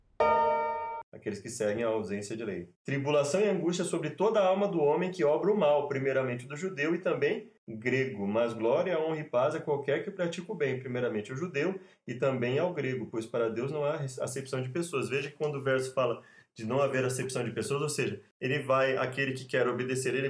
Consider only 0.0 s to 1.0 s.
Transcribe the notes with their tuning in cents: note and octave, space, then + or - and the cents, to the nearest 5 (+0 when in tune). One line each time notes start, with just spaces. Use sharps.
A#4 -30 D#5 -40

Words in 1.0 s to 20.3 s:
Aqueles que seguem a ausência de lei. Tribulação e angústia sobre toda a alma do homem que obra o mal, primeiramente do judeu e também grego, mas glória, honra e paz a qualquer que pratique o bem, primeiramente ao judeu e também ao grego, pois para Deus não há acepção de pessoas. Veja que quando o verso fala de não haver acepção de pessoas, ou seja, ele vai, aquele que quer obedecer, ele